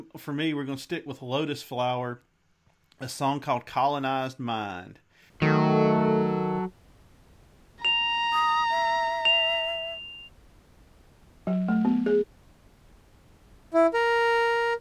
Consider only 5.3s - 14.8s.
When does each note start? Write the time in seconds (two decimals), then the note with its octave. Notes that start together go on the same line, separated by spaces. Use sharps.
5.42 D#3 F#3 A3 A4
7.85 A#5 F7
8.33 D#6
8.71 E5
9.25 F7
11.47 F#3
11.68 A3
11.85 B3
12.06 G#4
13.74 E4
13.94 A#4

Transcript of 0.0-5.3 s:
for me. We're going to stick with Lotus Flower, a song called "Colonized Mind."